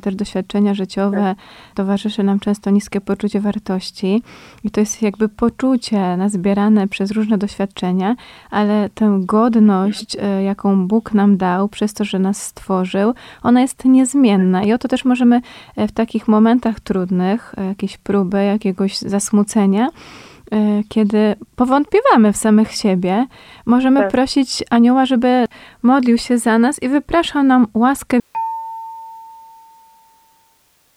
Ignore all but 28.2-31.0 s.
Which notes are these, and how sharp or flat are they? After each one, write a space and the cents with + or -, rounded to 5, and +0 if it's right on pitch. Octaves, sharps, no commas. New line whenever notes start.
A5 +40